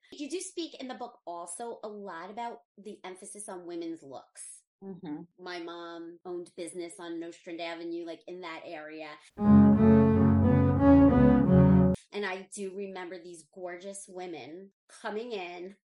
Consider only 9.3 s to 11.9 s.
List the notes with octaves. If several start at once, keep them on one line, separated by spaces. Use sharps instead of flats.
F#2 C#3 G#3
F#2 C#3 A3
F#2 C#3
F#2 C#3 B3
E2 C#3 C#4
C#2 C#3 B3
E2 C#3 F#3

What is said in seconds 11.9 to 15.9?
And I do remember these gorgeous women coming in,